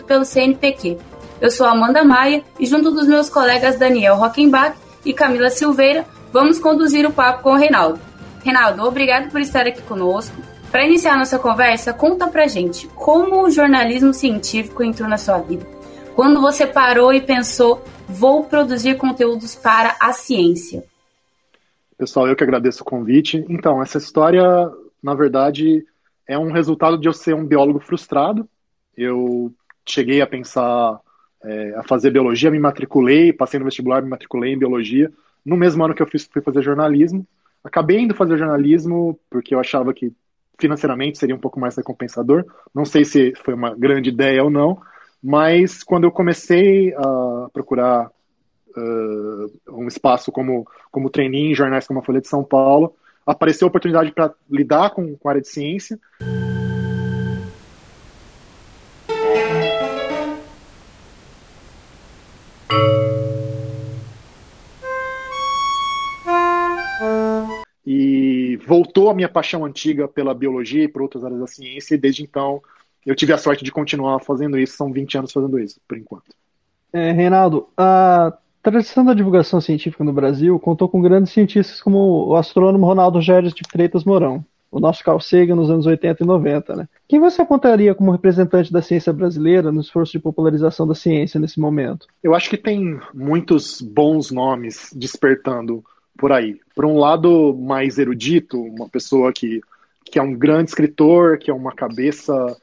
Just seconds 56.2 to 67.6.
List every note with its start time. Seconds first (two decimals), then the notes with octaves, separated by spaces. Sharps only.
56.21 F#2 B2 F#3 A4 G6
59.09 A4
59.22 G#2
59.34 A3
59.47 D#2
59.61 E5
59.80 C4
59.96 C#5
60.10 D4
62.70 A2 C3 D#4 C#5
64.83 C5
65.31 C#6
66.27 F4
66.77 G5
67.00 A3
67.49 B5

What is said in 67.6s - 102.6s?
e voltou a minha paixão antiga pela biologia e por outras áreas da ciência, e desde então eu tive a sorte de continuar fazendo isso, são 20 anos fazendo isso, por enquanto. É, Reinaldo, a tradição da divulgação científica no Brasil contou com grandes cientistas como o astrônomo Ronaldo Géres de Freitas Mourão, o nosso Carl Sagan nos anos 80 e 90. Né? Quem você apontaria como representante da ciência brasileira no esforço de popularização da ciência nesse momento? Eu acho que tem muitos bons nomes despertando por aí. Por um lado, mais erudito, uma pessoa que, que é um grande escritor, que é uma cabeça